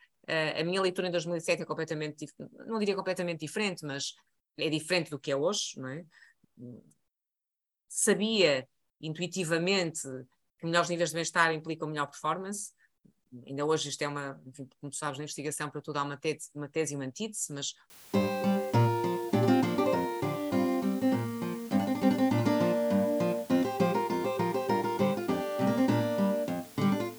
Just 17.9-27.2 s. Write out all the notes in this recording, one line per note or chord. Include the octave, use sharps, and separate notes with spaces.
G2 G4 C5
G3
A#2 F4 A#4
F3
A#2 D4 G4
G4
C4 F4
F3 A#3 D4
D4 G4
C5
F2 F4 A#4
D3 F3 D4 G4
G2 C4 F4
G3 C4
C4
A#2 A#3
F3
G2 C4
D4
C4
D4
G3 C4
D4
C4
A#2 D4
F4
A#3 D4
F3
G2
F3
F2 C4 F4
G4 C5
F3 G4 C5
F4 A#4
F2 F4 A#4
G4 C5
F3 F4 A#4
G4 C5
G2 F4 A#4
F4 A#4
D3 G3 G4 C5
F4
F2 D4 G4
C3 G3
A#3
C4
A#2 A#3 D4
G3
F2
D3 G3
D4
F4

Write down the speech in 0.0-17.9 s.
Uh, a minha leitura em 2007 é completamente, não diria completamente diferente, mas é diferente do que é hoje, não é? Sabia intuitivamente que melhores níveis de bem-estar implicam melhor performance. Ainda hoje isto é uma, enfim, como tu sabes, na investigação para tudo há uma tese, uma tese e uma antítese, mas